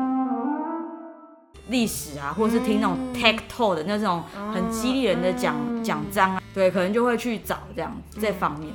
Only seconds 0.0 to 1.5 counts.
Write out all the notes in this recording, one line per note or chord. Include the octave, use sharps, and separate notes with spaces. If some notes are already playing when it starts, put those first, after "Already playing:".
Already playing: C4
B3
A#3
D4
D#4
E4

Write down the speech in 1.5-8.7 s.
历史啊，或者是听那种 tech talk 的那种 很激励人的讲讲章啊，对，可能就会去找这样这方面。